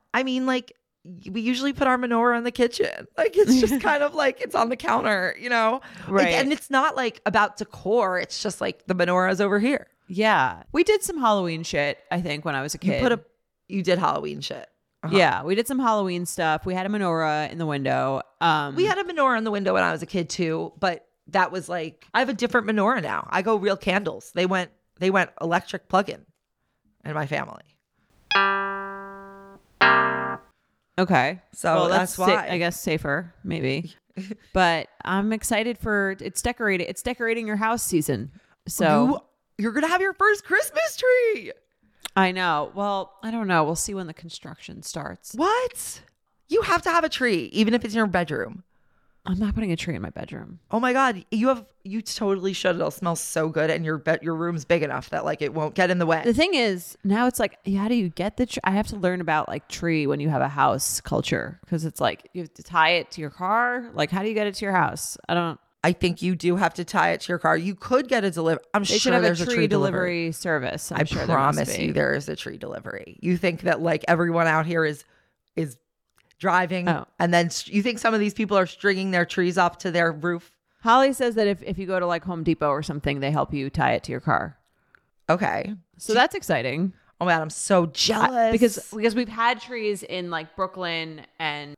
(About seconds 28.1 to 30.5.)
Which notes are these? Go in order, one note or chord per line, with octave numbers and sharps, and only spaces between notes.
G3 G#5
C3 G3 A#3